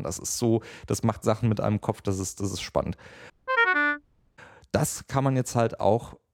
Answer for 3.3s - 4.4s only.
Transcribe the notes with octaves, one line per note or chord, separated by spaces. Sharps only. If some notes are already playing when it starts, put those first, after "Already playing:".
C5
A#4
F#4
D4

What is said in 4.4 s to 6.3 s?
Das kann man jetzt halt auch